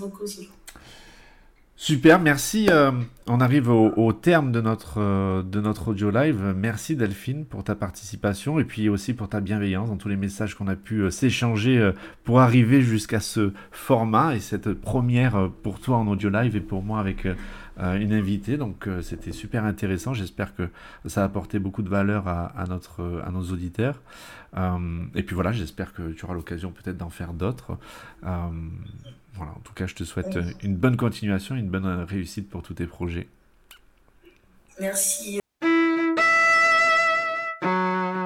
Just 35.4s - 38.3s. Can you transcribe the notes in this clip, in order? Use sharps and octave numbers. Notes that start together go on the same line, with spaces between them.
E4
E5
F#3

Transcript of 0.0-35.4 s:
beaucoup, Sylvain. Super, merci. Euh, on arrive au, terme de notre, euh, de notre audio live. Merci Delphine pour ta participation et puis aussi pour ta bienveillance dans tous les messages qu'on a pu euh, s'échanger pour arriver jusqu'à ce format et cette première pour toi en audio live et pour moi avec une invitée. Donc c'était super intéressant. J'espère que ça a apporté beaucoup de valeur à nos auditeurs. et puis voilà, j'espère que tu auras l'occasion peut-être d'en faire d'autres. Voilà, en tout cas, je te souhaite euh, une bonne continuation, une bonne euh, réussite pour tous tes projets. Merci,